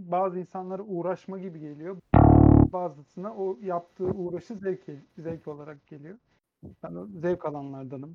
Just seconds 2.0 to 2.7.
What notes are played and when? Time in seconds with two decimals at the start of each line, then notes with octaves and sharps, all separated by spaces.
2.14 D1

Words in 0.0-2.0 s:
bazı insanlara uğraşma gibi geliyor.